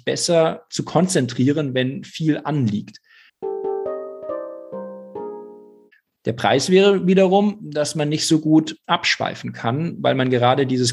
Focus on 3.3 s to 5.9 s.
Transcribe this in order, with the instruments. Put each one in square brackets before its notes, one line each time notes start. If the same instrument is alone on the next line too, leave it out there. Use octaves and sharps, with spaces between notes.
[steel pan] E4 G4 A4
G4 A4
C4 C#5 D#5
D#5
E4 G4 C5 D5
G3 A#4 C5
A#3 D4 F4 G#4 A#4